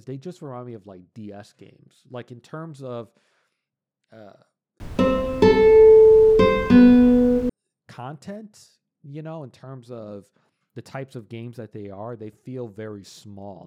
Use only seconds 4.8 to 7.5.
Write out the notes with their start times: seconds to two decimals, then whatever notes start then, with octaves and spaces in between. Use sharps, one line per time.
4.99 C4
5.42 A4
6.39 C5
6.70 B3